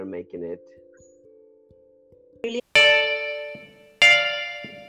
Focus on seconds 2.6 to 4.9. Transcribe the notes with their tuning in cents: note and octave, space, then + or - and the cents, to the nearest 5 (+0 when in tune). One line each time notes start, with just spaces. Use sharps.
A4 +0 D5 +0
D5 -5 F5 +0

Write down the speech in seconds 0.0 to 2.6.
making it. Really